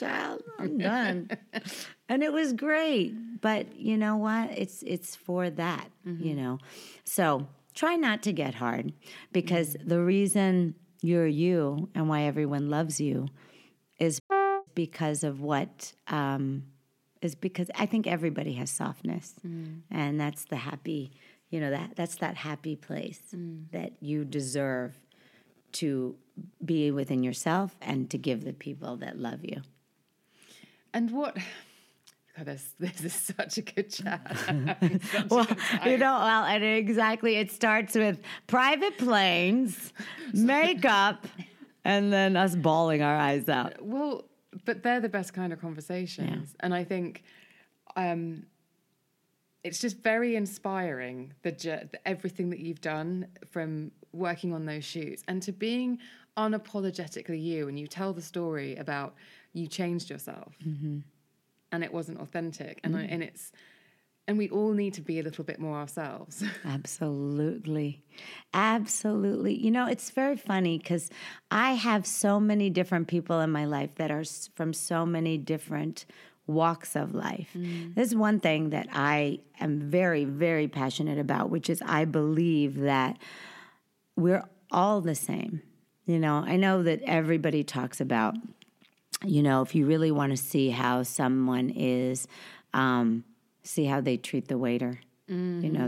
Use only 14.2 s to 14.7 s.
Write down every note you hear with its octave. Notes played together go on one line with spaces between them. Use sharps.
G4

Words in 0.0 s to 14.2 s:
child. I'm done. and it was great. But you know what? It's it's for that, you mm-hmm. know. So try not to get hard because mm-hmm. the reason you're you and why everyone loves you is